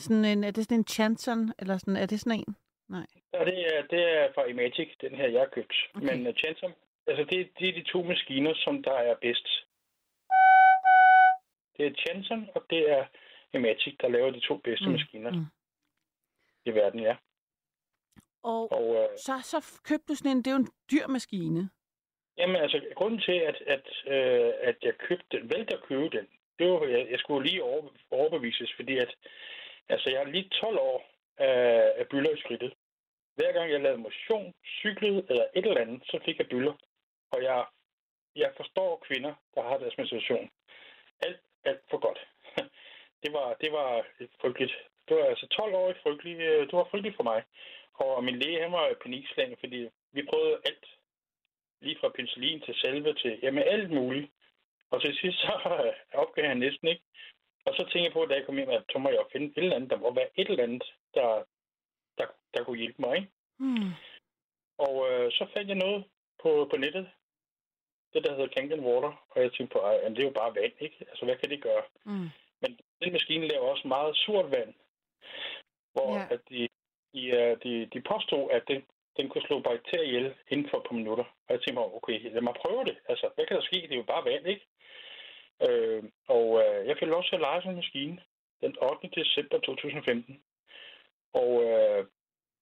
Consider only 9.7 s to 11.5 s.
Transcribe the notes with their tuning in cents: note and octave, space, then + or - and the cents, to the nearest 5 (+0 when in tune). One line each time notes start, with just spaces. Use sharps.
F#5 +40
F#5 +20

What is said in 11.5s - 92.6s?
Det er Chanson, og det er Ematic, der laver de to bedste mm. maskiner mm. i verden, ja. Og, og øh, så, så købte du sådan en, det er jo en dyr maskine. Jamen altså, grunden til, at, at, øh, at jeg købte den, valgte at købe den, det var, jeg, jeg skulle lige over, overbevises, fordi at, altså, jeg har lige 12 år af, af byller i skridtet. Hver gang jeg lavede motion, cyklede eller et eller andet, så fik jeg byller. Og jeg, jeg forstår kvinder, der har deres menstruation. Alt, alt for godt. Det var, det var frygteligt. Det var altså 12 år i frygteligt. Øh, det var frygteligt for mig. Og min læge, han var panikslagen, fordi vi prøvede alt. Lige fra penicillin til selve til, jamen alt muligt. Og til sidst så opgav han næsten ikke. Og så tænkte jeg på, at da jeg kom hjem, at så må jeg finde et eller andet. Der må være et eller andet, der, der, der kunne hjælpe mig. Ikke? Mm. Og øh, så fandt jeg noget på, på nettet. Det, der hedder Kangen Water. Og jeg tænkte på, at det er jo bare vand, ikke? Altså, hvad kan det gøre? Mm. Men den maskine laver også meget surt vand. Hvor Ja. at de, de, øh, de, de påstod, at den, den kunne slå bakterier ihjel inden for et par minutter. Og jeg tænkte mig, okay, lad mig prøve det. Altså, hvad kan der ske? Det er jo bare vand, ikke? Øh, og øh, jeg fik lov til at lege sådan en maskine den 8. december 2015. Og øh,